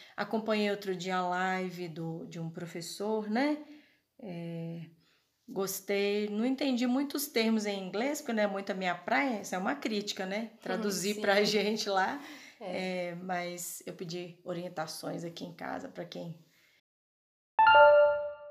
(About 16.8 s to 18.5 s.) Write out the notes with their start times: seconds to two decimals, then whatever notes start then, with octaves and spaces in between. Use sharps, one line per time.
17.59 A5
17.67 F6
17.75 D5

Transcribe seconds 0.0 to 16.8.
Acompanhei outro dia a live do, de um professor, né? Gostei. Não entendi muitos termos em inglês, porque não é muito a minha praia. Isso é uma crítica, né? Traduzir para a gente lá. É. É, mas eu pedi orientações aqui em casa para quem